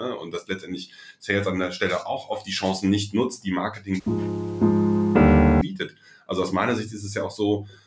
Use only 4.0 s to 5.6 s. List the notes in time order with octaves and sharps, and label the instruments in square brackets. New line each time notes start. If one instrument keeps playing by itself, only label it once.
[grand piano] G#2 F3 G#3
G#2 F3 G#3
D#2 D3 G3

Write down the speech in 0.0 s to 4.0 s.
Ne? Und dass letztendlich Sales an der Stelle auch auf die Chancen nicht nutzt, die Marketing